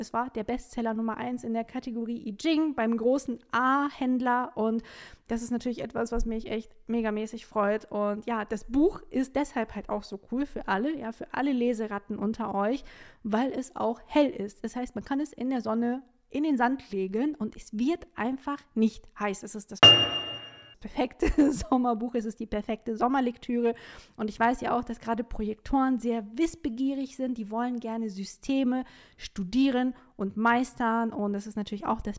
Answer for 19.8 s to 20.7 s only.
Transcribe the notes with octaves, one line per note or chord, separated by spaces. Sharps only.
F7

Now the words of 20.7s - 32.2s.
perfekte Sommerbuch, es ist die perfekte Sommerlektüre. Und ich weiß ja auch, dass gerade Projektoren sehr wissbegierig sind, die wollen gerne Systeme studieren und meistern. Und es ist natürlich auch das